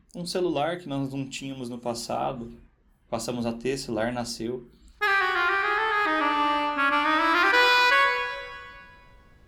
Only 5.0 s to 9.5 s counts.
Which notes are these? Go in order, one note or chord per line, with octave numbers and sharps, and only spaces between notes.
G#4
G4
F#4
F4
G4
G#4
A4
G#4
D#4
D4
C#4
D4
D#4
E4
F4
G4
B4
C#5